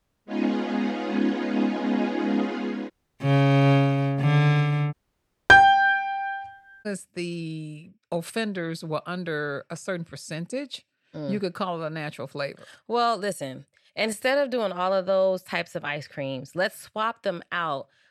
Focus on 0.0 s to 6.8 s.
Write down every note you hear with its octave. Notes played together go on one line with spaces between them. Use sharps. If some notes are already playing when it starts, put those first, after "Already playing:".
G#3 B3 C#4 D#4 F4 G#4
C#3
D3
G5 G6